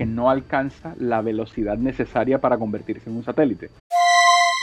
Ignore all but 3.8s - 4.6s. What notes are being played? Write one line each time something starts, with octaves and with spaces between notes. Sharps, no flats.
F5 C6 B6